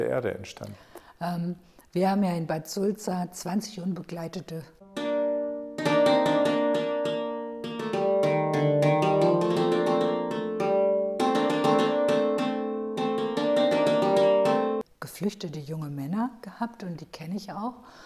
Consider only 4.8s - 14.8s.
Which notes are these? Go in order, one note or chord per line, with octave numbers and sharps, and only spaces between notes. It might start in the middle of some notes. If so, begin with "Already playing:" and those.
Already playing: G3
A#3 D4
D#4
A#3 D4
C4 D#4
A#3 D4
A#3 D4
A#3 D4
A#3
A#3
A3
G3
D#3
D3
D#3
G3
F3
A3
A#3
A3 C4
A#3 D4
A3 C4
A#3
A3
G3
A3 C4
A#3 D4
A#3 D4
A3 C4
A#3 D4
A3 C4
A3 C4
A3 C4
A#3
A#3 D4
C4 D#4
A#3 D4
A#3
G3
A#3
A3 C4